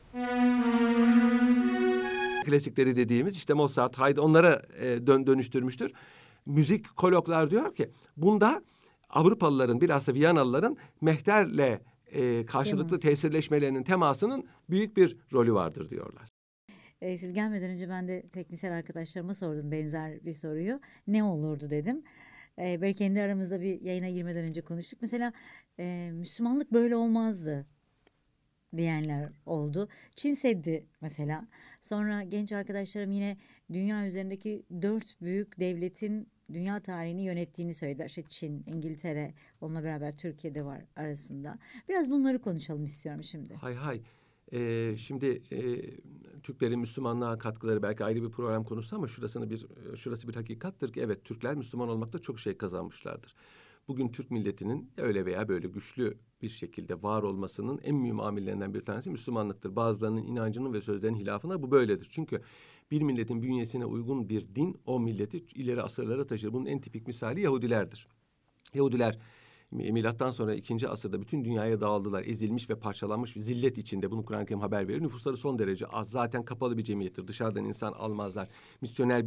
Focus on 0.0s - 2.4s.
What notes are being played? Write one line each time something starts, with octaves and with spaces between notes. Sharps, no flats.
B3
A#3
B3
F#4
G#5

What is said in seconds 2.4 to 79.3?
klasikleri dediğimiz işte Mozart, Haydn onlara e, dön, dönüştürmüştür. Müzik koloklar diyor ki bunda Avrupalıların bilhassa Viyanalıların mehterle e, karşılıklı Temas. tesirleşmelerinin temasının büyük bir rolü vardır diyorlar. Ee, siz gelmeden önce ben de teknisyen arkadaşlarıma sordum benzer bir soruyu. Ne olurdu dedim. Ee, belki kendi aramızda bir yayına girmeden önce konuştuk. Mesela e, Müslümanlık böyle olmazdı diyenler oldu. Çin Seddi mesela. Sonra genç arkadaşlarım yine dünya üzerindeki dört büyük devletin dünya tarihini yönettiğini söylediler. İşte Çin, İngiltere, onunla beraber Türkiye'de var arasında. Biraz bunları konuşalım istiyorum şimdi. Hay hay. Ee, şimdi e, Türklerin Müslümanlığa katkıları belki ayrı bir program konusu ama şurasını bir şurası bir hakikattır ki evet Türkler Müslüman olmakta çok şey kazanmışlardır. Bugün Türk milletinin öyle veya böyle güçlü bir şekilde var olmasının en mühim amillerinden bir tanesi Müslümanlıktır. Bazılarının inancının ve sözlerinin hilafına bu böyledir. Çünkü bir milletin bünyesine uygun bir din o milleti ileri asırlara taşır. Bunun en tipik misali Yahudilerdir. Yahudiler milattan sonra ikinci asırda bütün dünyaya dağıldılar. Ezilmiş ve parçalanmış bir zillet içinde. Bunu Kur'an-ı Kerim haber veriyor. Nüfusları son derece az. Zaten kapalı bir cemiyettir. Dışarıdan insan almazlar. Misyoner